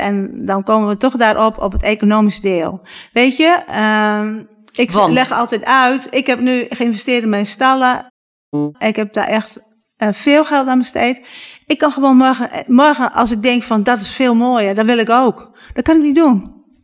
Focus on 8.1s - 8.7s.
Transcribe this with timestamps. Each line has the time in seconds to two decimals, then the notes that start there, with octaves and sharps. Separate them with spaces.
8.53 D3